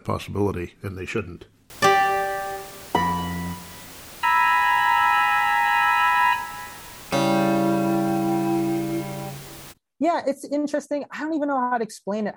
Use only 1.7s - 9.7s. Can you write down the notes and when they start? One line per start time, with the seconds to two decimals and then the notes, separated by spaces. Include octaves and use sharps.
1.82 G4 D5
2.95 F2 B5
4.23 G#5 A#5 B5 E6
7.12 C#3 G3 E4